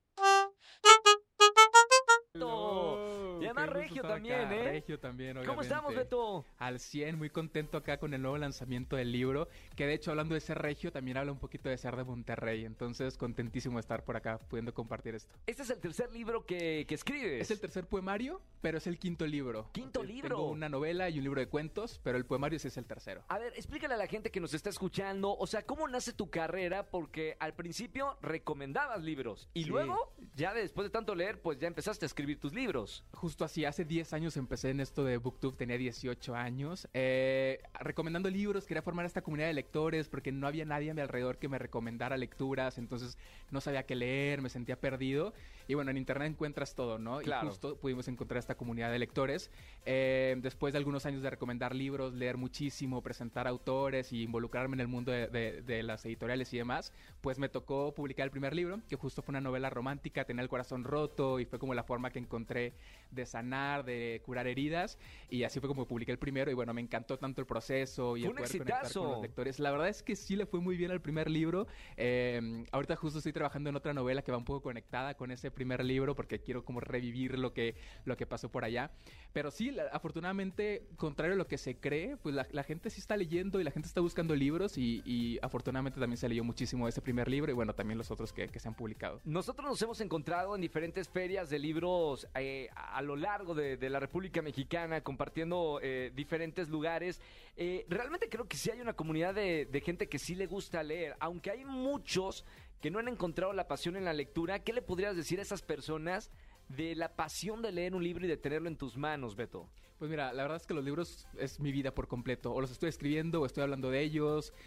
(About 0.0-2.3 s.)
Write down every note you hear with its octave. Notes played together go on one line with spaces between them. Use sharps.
G4
G#4
A4
G#4
G#4
A4
A#4
C5
A#4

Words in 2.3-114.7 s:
Hello, Y además Regio también, acá. ¿eh? Regio también, ¿Cómo obviamente. estamos, Beto? Al 100, muy contento acá con el nuevo lanzamiento del libro, que de hecho hablando de ser regio también habla un poquito de ser de Monterrey, entonces contentísimo de estar por acá pudiendo compartir esto. Este es el tercer libro que, que escribes. Es el tercer poemario, pero es el quinto libro. ¡Quinto libro! Tengo una novela y un libro de cuentos, pero el poemario sí es el tercero. A ver, explícale a la gente que nos está escuchando, o sea, ¿cómo nace tu carrera? Porque al principio recomendabas libros y Sí. luego, ya después de tanto leer, pues ya empezaste a escribir tus libros. Justo así, hace 10 años empecé en esto de BookTube, tenía 18 años, eh, recomendando libros, quería formar esta comunidad de lectores porque no había nadie a mi alrededor que me recomendara lecturas, entonces no sabía qué leer, me sentía perdido. Y bueno, en internet encuentras todo, ¿no? Claro. Y justo pudimos encontrar esta esta comunidad de lectores. Eh, después de algunos años de recomendar libros, leer muchísimo, presentar autores y involucrarme en el mundo de, de- de las editoriales y demás, pues me tocó publicar el primer libro, que justo fue una novela romántica, tenía el corazón roto y fue como la forma que encontré de sanar, de curar heridas y así fue como publiqué el primero y bueno, me encantó tanto el proceso y Fue el poder conectar exitazo. con los lectores. La verdad es que sí le fue muy bien al primer libro. Eh, ahorita justo estoy trabajando en otra novela que va un poco conectada con ese primer libro porque quiero como revivir lo que, lo que pasó por allá. Pero sí, la- afortunadamente, contrario a lo que se cree, pues la, la gente sí está leyendo y la gente está buscando libros y, afortunadamente también se leyó muchísimo ese primer libro y bueno, también los otros que, se han publicado. Nosotros nos hemos encontrado en diferentes ferias de libros eh, a lo largo de, de la República Mexicana, compartiendo eh, diferentes lugares. Eh, realmente creo que sí hay una comunidad de, de gente que sí le gusta leer, aunque hay muchos que no han encontrado la pasión en la lectura. ¿Qué le podrías decir a esas personas de la pasión de leer un libro y de tenerlo en tus manos, Beto? Pues mira, la verdad es que los libros es mi vida por completo. O los estoy escribiendo o estoy hablando de ellos.